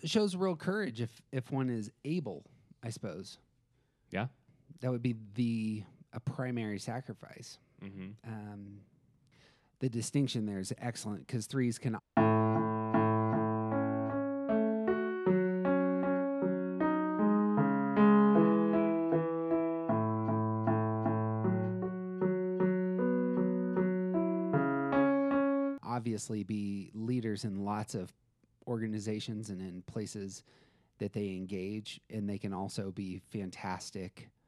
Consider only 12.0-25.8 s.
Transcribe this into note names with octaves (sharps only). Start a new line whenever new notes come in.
A2
A2
A2
A2
C#4
C#4
A3
F#4
F#3
C#4
C#4
F#3
D#4
G#3
C#3
G#3
E3
E4
E3
E4
A2
A2
A2
A2
F#3
F#4
F#3
F#3
B3
F#3
F#3
E4
C#3
C#4
C#4